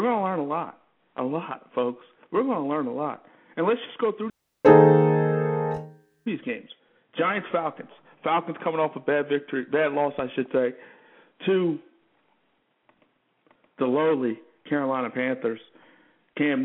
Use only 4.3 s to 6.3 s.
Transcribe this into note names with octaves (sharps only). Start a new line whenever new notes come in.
D#3 A#3 D#4 G#4 A4 C5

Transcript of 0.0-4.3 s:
going to learn a lot, a lot, folks. We're going to learn a lot, and let's just go through